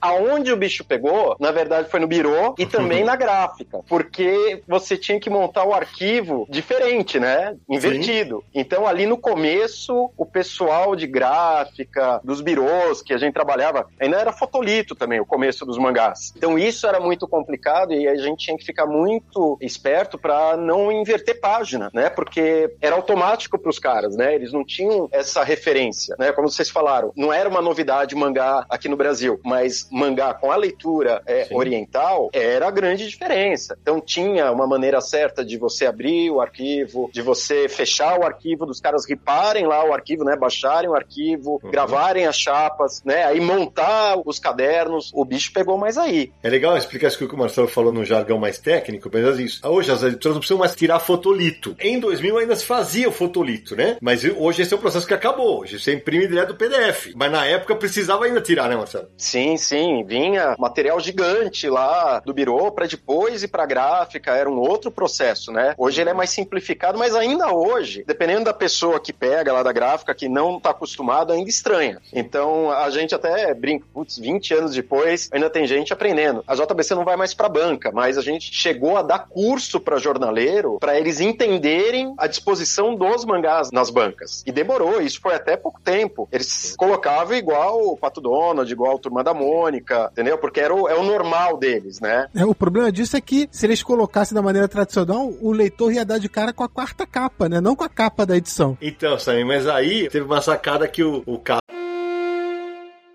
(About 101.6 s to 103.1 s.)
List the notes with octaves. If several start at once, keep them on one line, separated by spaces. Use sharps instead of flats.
F4